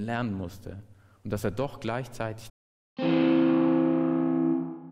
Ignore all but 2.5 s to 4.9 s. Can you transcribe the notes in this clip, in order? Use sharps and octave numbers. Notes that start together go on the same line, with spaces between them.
E3 C4